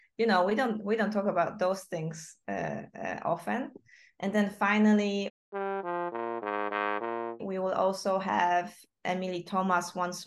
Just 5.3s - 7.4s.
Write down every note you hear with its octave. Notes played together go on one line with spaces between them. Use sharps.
G3
F3
A#2
G#2
G#2
A#2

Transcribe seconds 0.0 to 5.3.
you know we don't we don't talk about those things uh, uh, often. And then finally,